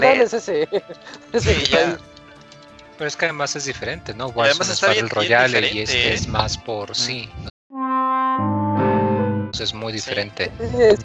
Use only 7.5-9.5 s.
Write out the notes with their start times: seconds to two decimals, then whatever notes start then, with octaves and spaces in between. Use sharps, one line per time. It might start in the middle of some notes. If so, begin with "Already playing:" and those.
7.73 C4
8.38 G#2 D4
8.75 C3 A3 C4
9.18 B4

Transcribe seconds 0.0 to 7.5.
dales ese. ese Sí, ya. Pero es que además es diferente, ¿no? además Warzone es está bien- Battle bien Royale y es más por sí, no